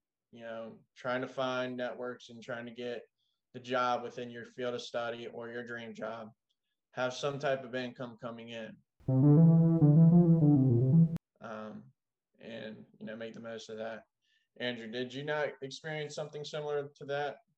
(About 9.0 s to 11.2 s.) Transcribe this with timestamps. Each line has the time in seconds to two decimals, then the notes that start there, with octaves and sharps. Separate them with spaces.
9.08 C3
9.23 D3
9.37 E3
9.81 D3
9.96 E3
10.12 F3
10.25 E3
10.41 D3
10.56 C3
10.70 A#2
10.81 C3
10.93 E3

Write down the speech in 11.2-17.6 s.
um, and you know make the most of that. Andrew, did you not experience something similar to that